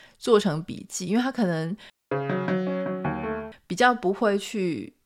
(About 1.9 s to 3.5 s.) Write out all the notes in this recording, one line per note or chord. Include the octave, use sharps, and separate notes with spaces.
C#3
F#3
F#3
C#4
F#3
D#2
A3